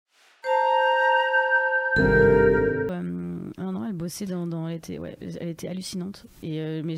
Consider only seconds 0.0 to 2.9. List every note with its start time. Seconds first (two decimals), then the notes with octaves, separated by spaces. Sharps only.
0.44 C5 A5 A#5 G6
1.96 G#1 G2 C3 A4 A#4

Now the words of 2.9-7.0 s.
euh, non, non, elle bossait dans, dans- elle était, ouais, elle était hallucinante. Et euh, mais